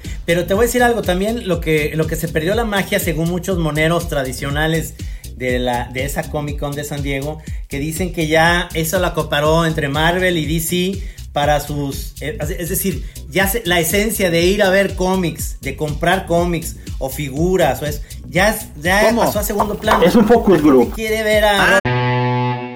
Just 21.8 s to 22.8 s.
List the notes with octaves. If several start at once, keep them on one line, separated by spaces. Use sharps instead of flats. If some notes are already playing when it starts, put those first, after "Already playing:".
B2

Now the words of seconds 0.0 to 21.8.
Pero te voy a decir algo también, lo que, lo que se perdió la magia según muchos moneros tradicionales de, la, de esa Comic Con de San Diego, que dicen que ya eso la comparó entre Marvel y DC para sus... eh, Es decir, ya se- la esencia de ir a ver cómics, de comprar cómics o figuras, o es, ya, ya ¿Cómo? pasó a segundo plano. Es un focus group. quiere ver a Ah.